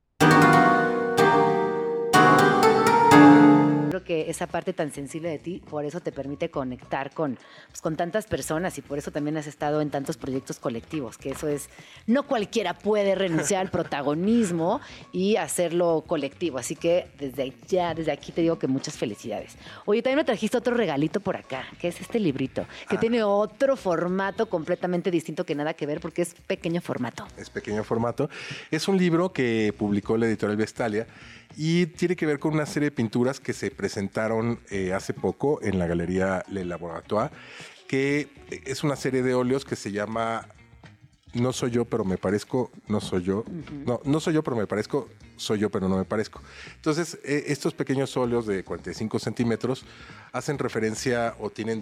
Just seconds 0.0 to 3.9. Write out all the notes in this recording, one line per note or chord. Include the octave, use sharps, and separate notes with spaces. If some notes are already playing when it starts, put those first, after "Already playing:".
D#3 F#3 B3 G4
F#4
F4
F#4
D#3 F#3 A#3 G4
C3 D#3 G#3 B3 F#4
G4
A4
A#4
D3 F3 A3 G#4